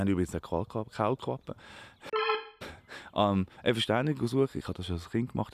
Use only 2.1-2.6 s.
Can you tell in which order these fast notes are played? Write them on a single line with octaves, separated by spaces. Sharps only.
A4 C6 G#5